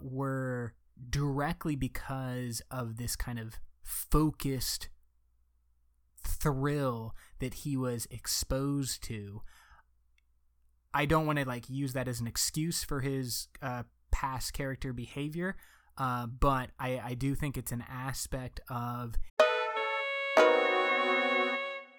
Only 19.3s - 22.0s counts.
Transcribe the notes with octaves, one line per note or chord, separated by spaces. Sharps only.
A4 B4 D#5
C#5
B3 C4 D#4 F#4 A#4 B4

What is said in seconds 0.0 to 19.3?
were directly because of this kind of focused thrill that he was exposed to. I don't want to like use that as an excuse for his uh, past character behavior, uh, but I, I do think it's an aspect of